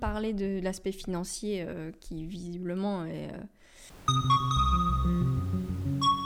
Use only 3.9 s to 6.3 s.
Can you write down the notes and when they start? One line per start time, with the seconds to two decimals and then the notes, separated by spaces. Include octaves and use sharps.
4.08 C3 D#6
4.24 C3
4.30 C#6
4.40 C3
4.51 D#6
4.56 C2
4.73 F3
4.89 C2
5.05 F3
5.21 C3
5.37 F#2
5.53 F#3
5.69 F#2
5.85 C#3
6.01 C#6